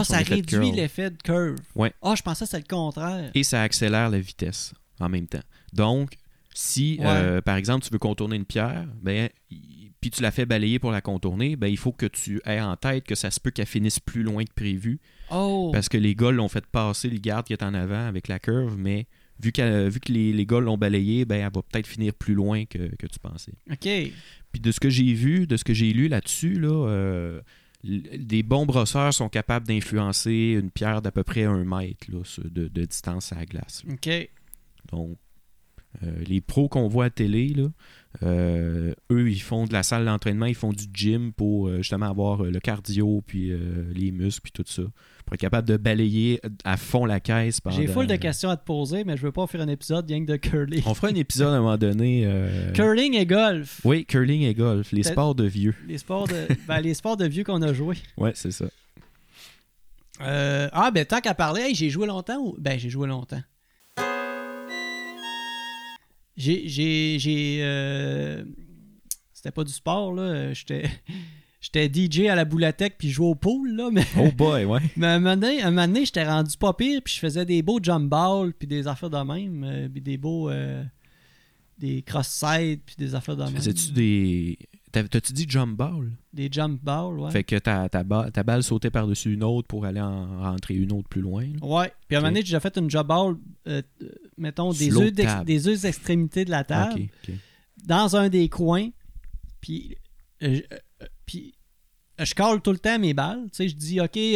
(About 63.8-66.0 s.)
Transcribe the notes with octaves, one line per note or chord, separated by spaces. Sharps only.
B3 G#4 C5 C#5
F4 B6
A#5 G#6